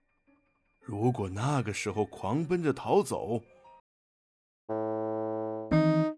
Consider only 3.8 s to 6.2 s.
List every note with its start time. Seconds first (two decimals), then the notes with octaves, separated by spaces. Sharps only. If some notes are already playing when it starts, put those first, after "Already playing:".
4.70 A2
5.72 D#3 E3 C4 D#4